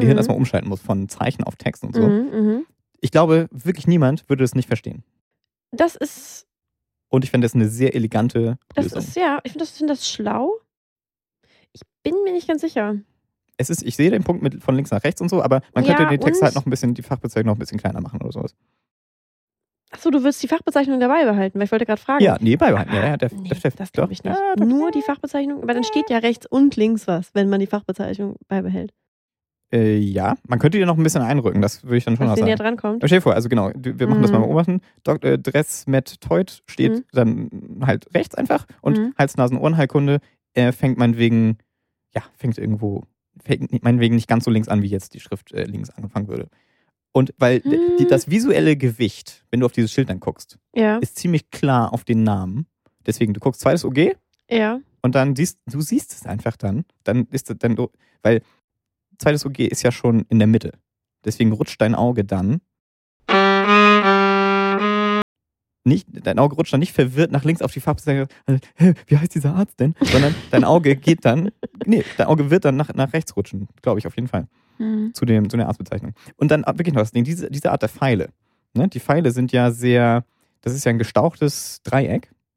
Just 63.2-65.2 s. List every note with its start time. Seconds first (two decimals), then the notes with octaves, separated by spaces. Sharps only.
63.28 G3
63.65 G#3
64.04 G3
64.79 G#3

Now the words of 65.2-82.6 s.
nicht, dein Auge rutscht dann nicht verwirrt nach links auf die Farbe, wie heißt dieser Arzt denn? Sondern dein Auge geht dann, nee, dein Auge wird dann nach, nach rechts rutschen, glaube ich auf jeden Fall mhm. zu, dem, zu der Arztbezeichnung. Und dann wirklich noch das Ding, diese, diese Art der Pfeile. Ne? Die Pfeile sind ja sehr, das ist ja ein gestauchtes Dreieck.